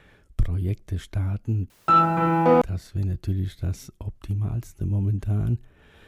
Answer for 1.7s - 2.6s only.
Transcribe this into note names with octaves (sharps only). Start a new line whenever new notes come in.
E3 E6
E3
B3